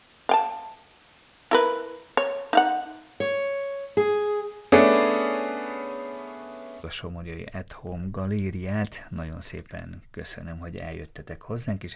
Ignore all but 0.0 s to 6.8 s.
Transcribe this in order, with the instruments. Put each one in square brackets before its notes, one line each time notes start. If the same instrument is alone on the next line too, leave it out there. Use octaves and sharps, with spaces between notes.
[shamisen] F5 G5 A5
E4 A#4 B4
C#5
D#4 F5 F#5
[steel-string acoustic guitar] C#5
G#4
[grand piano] A3 B3 C#4 D4 G#4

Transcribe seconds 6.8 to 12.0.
a Somorjai At Home galériát. Nagyon szépen köszönöm, hogy eljöttetek hozzánk, és